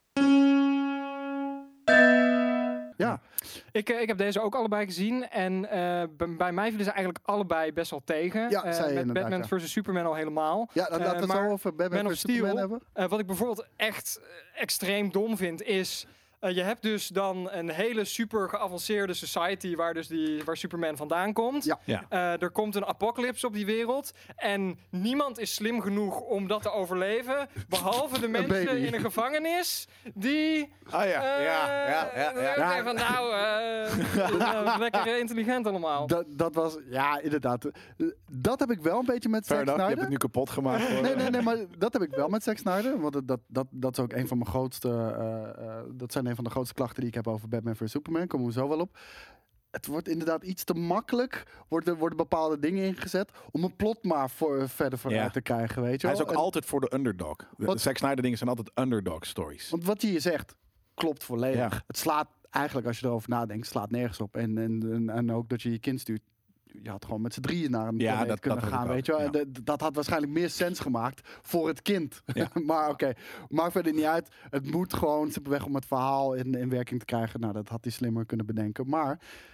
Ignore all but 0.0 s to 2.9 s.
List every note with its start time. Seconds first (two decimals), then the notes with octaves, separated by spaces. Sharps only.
0.17 C#4
1.88 B3 D#5 E5 G6 A6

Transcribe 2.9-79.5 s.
Ja, Ik, ik heb deze ook allebei gezien. En eh, b- bij mij vielen ze eigenlijk allebei best wel tegen. Ja, Eh, zei je met inderdaad, Batman ja. vs. Superman al helemaal. ja dan laten we het over Batman vs. Superman Steel, hebben. wat ik bijvoorbeeld echt extreem dom vind, is... eh, je hebt dus dan een hele super geavanceerde society waar dus die, waar Superman vandaan komt. Ja. Ja. Eh, er komt een apocalypse op die wereld. En niemand is slim genoeg om dat te overleven. Behalve de mensen baby. in een gevangenis. Die. Ah ja, ja, eh, ja, ja. ja. denk ik van, nou, eh, nou, lekker intelligent allemaal. Dat, dat was, ja, inderdaad. Dat heb ik wel een beetje met Fair Zack enough, je hebt Snyder. het nu kapot gemaakt. hoor. Nee, nee, nee, maar dat heb ik wel met Zack Snyder. Want dat, dat, dat, is ook een van mijn grootste. eh, eh, dat zijn een van de grootste klachten die ik heb over Batman vs Superman. Komen we zo wel op. Het wordt inderdaad iets te makkelijk. Worden, worden bepaalde dingen ingezet. om een plot maar voor, verder vooruit Ja. te krijgen. Weet je Hij is ook En- altijd voor de underdog. De Wat- Zack Snyder dingen zijn altijd underdog stories. Want wat je hier zegt, klopt volledig. Ja. Het slaat eigenlijk, als je erover nadenkt, slaat nergens op. En, en, en, en ook dat je je kind stuurt. Je had gewoon met z'n drieën naar een Ja, dat- kunnen dat gaan, weet je wel. dat- had waarschijnlijk meer sens gemaakt voor het kind. Ja. maar oké, maakt verder niet uit. Het moet gewoon simpelweg om het verhaal in, in werking te krijgen. Nou, dat had hij slimmer kunnen bedenken. Maar